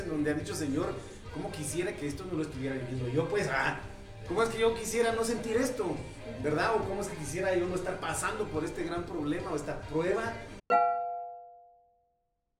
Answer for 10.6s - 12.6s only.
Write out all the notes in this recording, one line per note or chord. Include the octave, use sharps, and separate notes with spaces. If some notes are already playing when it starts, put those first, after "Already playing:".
B4 F5 G#5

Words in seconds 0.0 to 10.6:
en donde han dicho, Señor, ¿cómo quisiera que esto no lo estuviera viviendo yo? Pues, ah, ¿Cómo es que yo quisiera no sentir esto? ¿Verdad? ¿O cómo es que quisiera yo no estar pasando por este gran problema o esta prueba?